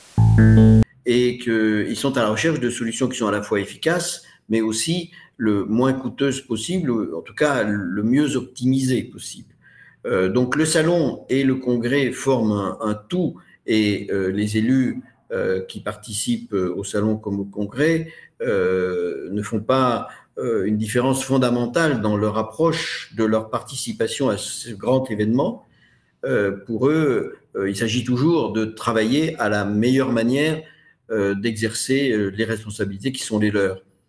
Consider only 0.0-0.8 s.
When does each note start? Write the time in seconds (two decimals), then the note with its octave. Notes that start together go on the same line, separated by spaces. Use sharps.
0.18 A1
0.38 A2
0.57 A3